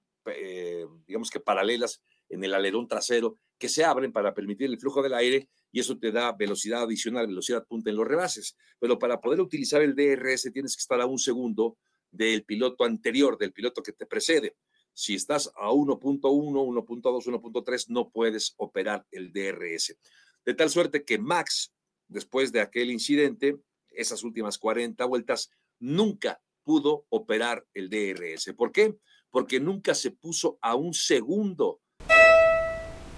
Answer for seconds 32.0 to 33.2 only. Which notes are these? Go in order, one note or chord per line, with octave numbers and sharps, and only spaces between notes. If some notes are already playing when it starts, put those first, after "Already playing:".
E5